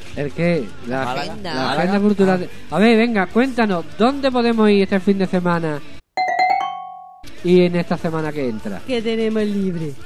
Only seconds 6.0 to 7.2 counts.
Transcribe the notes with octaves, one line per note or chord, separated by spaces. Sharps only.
F#5
F5
F#5
G5
C#6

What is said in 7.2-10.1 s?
y en esta semana que entra? Que tenemos libre.